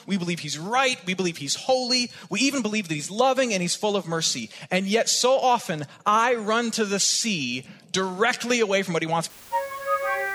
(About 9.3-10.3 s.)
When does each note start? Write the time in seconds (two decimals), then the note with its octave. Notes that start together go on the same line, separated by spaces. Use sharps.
9.51 C#5 A#5
9.70 C#6
9.76 C#5
9.88 D#6
10.00 G4 D#6
10.07 C#6